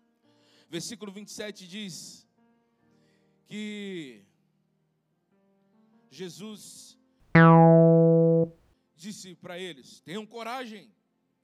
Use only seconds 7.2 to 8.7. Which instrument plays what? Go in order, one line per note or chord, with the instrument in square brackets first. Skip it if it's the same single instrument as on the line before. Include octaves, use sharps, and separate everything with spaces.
[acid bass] E3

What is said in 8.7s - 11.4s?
disse para eles: Tenham coragem,